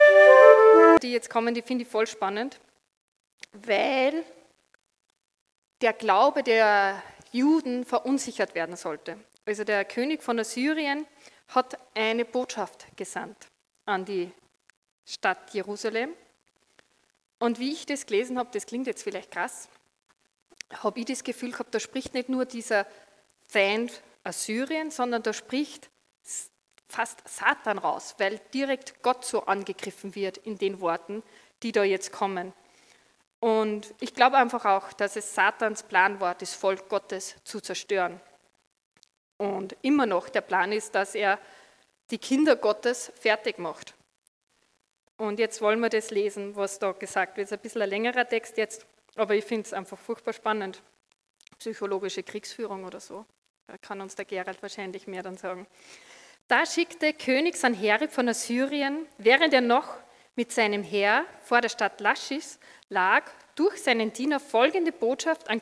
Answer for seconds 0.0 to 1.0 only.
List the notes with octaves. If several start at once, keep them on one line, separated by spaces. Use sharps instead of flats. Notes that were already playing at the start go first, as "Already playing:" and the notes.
Already playing: D5
G4
C5
A4
A4
E4